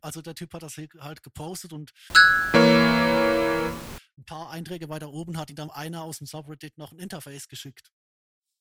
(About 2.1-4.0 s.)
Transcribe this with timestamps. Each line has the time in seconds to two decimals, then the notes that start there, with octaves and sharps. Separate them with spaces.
2.15 E6 F#6 G#6
2.54 E3 A#3 C#5